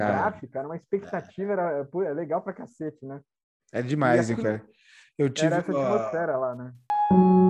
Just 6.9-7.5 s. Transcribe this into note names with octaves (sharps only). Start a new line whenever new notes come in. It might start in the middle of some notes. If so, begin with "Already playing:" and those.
Already playing: G#5
F#3